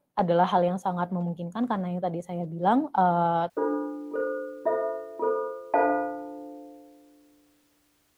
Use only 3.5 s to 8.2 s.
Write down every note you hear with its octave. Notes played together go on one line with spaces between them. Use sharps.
D4 F4 A4 C5
F4 A4 C5
F4 A4 C5 E5
F4 A4 C5
D4 F4 A4 C5 F5 A5